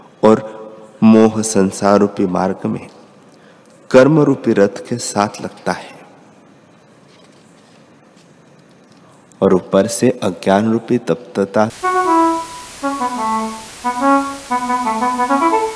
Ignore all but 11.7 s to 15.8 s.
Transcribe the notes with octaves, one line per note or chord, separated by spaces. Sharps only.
F#4
F#4
E4
C#4
B3
A3
B3
C#4
B3
B3
A3
B3
B3
C#4
E4
A4